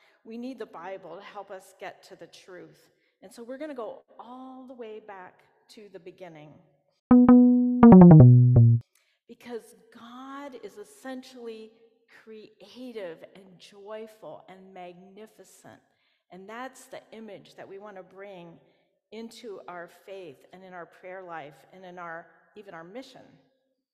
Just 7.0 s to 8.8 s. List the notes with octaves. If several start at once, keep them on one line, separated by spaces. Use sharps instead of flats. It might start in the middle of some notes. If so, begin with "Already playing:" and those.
B3
B3
A#3
F#3
F3
D#3
B2
A#2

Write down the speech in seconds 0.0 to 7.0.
we need the Bible to help us get to the truth. And so, we're going to go all the way back to the beginning